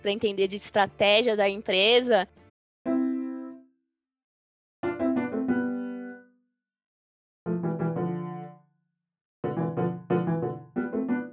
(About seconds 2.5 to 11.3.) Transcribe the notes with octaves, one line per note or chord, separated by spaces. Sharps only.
C4 E4
D4 F4
C4 E4
B3 D4
A3 C4
G3 B3
F3 A3
E3 G3
E3 G3
D3 F3
D3
E3
D3
D3 F3
D3 F3
E3
D3
G3 B3
A3 C4
B3 D4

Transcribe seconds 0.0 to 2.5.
para entender de estratégia da empresa,